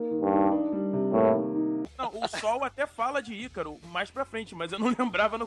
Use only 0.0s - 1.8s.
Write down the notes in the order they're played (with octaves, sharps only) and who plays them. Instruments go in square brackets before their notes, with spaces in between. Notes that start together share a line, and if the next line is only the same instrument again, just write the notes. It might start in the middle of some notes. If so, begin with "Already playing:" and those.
Already playing: [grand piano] A#3 D#4
D#3
[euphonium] G2
[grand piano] D#4
D4
G3
C3
[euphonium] A2 [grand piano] A#3
[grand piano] D#3
D#4